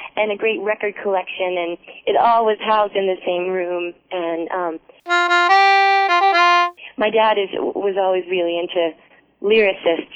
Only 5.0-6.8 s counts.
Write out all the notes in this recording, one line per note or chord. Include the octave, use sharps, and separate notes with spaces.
F4
F4
G4
F4
G4
F4